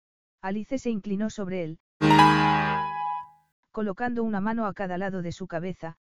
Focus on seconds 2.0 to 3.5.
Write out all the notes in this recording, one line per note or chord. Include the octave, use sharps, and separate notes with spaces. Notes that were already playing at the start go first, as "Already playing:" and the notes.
Already playing: D#2 D#3 G#3
A#5
G#5 B5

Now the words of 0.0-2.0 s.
Alice se inclinó sobre él,